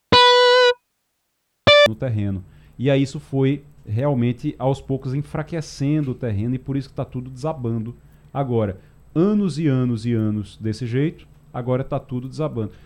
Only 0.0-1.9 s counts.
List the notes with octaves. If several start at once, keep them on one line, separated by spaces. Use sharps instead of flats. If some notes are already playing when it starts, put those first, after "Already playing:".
B4
D5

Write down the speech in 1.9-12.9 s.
no terreno. E aí isso foi realmente aos poucos enfraquecendo o terreno e por isso que está tudo desabando agora. Anos e anos e anos desse jeito, agora está tudo desabando.